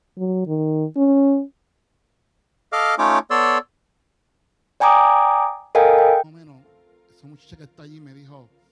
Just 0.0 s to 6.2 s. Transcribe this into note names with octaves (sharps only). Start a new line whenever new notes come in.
F#3
D#3
C#4
A4 D#5 F5 D6 F6
A3 C#4 D#4 F4 C#5 D6
B3 A4 C#5 D5 C6 E6
D5 G5 G#5 A#5 D6 D#6
A4 A#4 D#5 F5 G5 G#5
G5